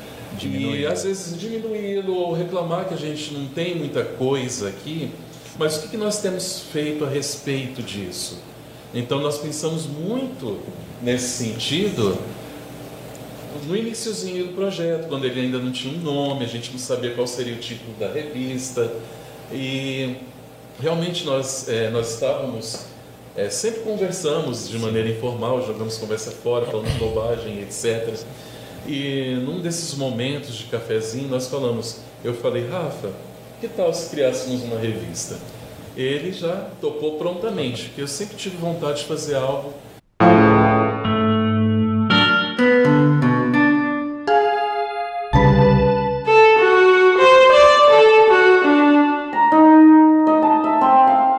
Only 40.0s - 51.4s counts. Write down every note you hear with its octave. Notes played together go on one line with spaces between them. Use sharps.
A2 F3
C#2
G#2 A3
F#3 D4 A#4
B3
D3
B2
D4
G#4 F5
C2 C#3 G3 B4 A5
A4
F#4
C5
D5
A4
F#4
D4
A#5
D#4
D#5
A5
E5
C4
F5